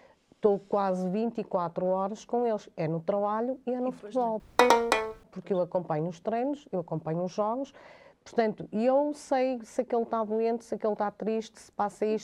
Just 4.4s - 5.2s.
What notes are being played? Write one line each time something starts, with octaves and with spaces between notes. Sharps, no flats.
B3
A#3
A3